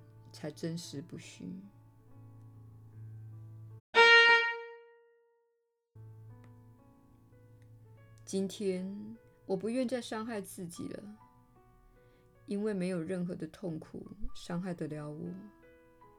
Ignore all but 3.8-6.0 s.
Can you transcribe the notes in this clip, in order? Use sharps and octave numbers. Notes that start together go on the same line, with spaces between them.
A#4